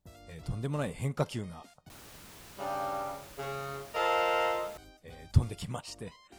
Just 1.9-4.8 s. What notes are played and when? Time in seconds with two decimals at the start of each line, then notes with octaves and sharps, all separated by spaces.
2.58 G2 C#3 G3
3.38 C#3
3.95 F4 A4 A#4 C5 D#5